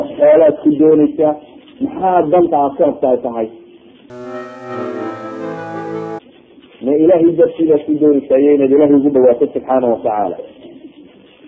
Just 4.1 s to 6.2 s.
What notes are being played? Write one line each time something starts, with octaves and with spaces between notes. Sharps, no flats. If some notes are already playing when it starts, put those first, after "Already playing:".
Already playing: B2
C4
D#5
B2
A2 D#5
E4
C4
D#4
E4
A2
E4
E3 C5
B4
A2
G4
E3
A4